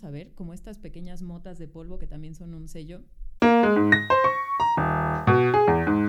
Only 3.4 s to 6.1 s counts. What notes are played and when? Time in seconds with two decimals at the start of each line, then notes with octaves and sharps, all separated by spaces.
3.42 A#3
3.63 G#3
3.76 G#2
3.92 A#6
4.10 C5
4.24 C#6
4.60 A#5
4.77 D#1
5.27 B2
5.54 G#4
5.68 E2
5.87 G#2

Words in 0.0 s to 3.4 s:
a ver, como estas pequeñas motas de polvo que también son un sello